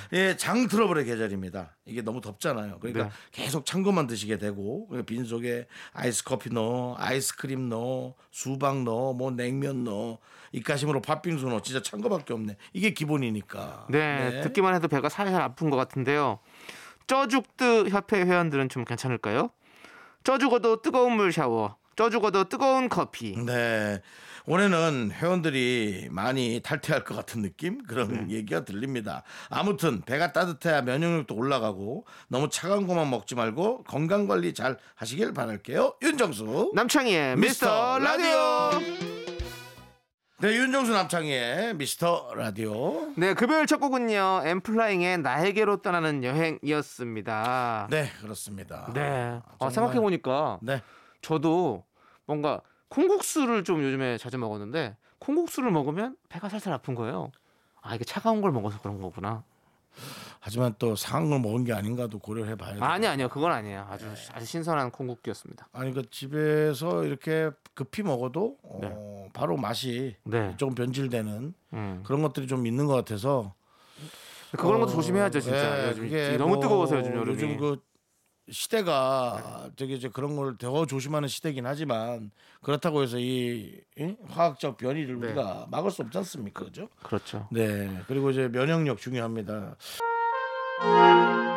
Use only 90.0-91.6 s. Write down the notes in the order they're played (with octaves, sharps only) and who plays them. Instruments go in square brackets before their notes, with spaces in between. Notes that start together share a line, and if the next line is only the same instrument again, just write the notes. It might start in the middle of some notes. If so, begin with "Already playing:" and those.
Already playing: [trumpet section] A#4
C5
[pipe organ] F3 A#3 G#4 [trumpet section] A#4
[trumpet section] C5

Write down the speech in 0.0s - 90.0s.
예, 장 트러블의 계절입니다. 이게 너무 덥잖아요. 그러니까 네. 계속 찬 것만 드시게 되고 그러니까 빈 속에 아이스 커피 넣어, 아이스크림 넣어, 수박 넣어, 뭐 냉면 넣어, 입가심으로 팥빙수 넣어. 진짜 찬 거밖에 없네. 이게 기본이니까. 네, 듣기만 해도 배가 살살 아픈 것 같은데요. 쪄죽드 협회 회원들은 좀 괜찮을까요? 쪄 죽어도 뜨거운 물 샤워, 쪄 죽어도 뜨거운 커피. 네. 올해는 회원들이 많이 탈퇴할 것 같은 느낌? 그런 네. 얘기가 들립니다. 아무튼 배가 따뜻해야 면역력도 올라가고 너무 차가운 것만 먹지 말고 건강 관리 잘 하시길 바랄게요. 윤정수. 남창희의 미스터 미스터 라디오. 네, 윤정수 남창희의 미스터 라디오. 네, 금요일 첫 곡은요. 엠플라잉의 나에게로 떠나는 여행이었습니다. 네, 그렇습니다. 네. 아. 생각해보니까 네. 저도 뭔가 콩국수를 좀 요즘에 자주 먹었는데 콩국수를 먹으면 배가 살살 아픈 거예요. 아, 이게 차가운 걸 먹어서 그런 거구나. 하지만 또 상한 걸 먹은 게 아닌가도 고려해 봐야 돼요. 아니, 아니요. 그건 아니에요. 아주, 아주 신선한 콩국수였습니다. 아니 그 집에서 이렇게 급히 먹어도 어, 바로 맛이 네. 조금 변질되는 음. 그런 것들이 좀 있는 것 같아서 그런 것도 어, 조심해야죠, 진짜. 예, 요즘 너무 뭐 뜨거워서 요즘 여름이. 요즘 그 시대가 되게 이제 그런 걸 더 조심하는 시대긴 하지만 그렇다고 해서 이 이 화학적 변이를 네. 우리가 막을 수 없지 않습니까, 그죠? 그렇죠. 네. 그리고 이제 면역력 중요합니다.